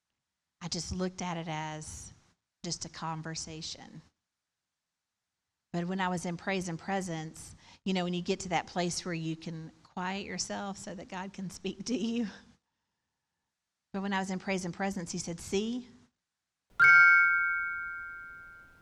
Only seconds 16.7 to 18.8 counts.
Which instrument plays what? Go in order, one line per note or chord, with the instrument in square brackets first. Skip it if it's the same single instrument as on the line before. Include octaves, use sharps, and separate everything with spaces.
[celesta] F6 G6 C#7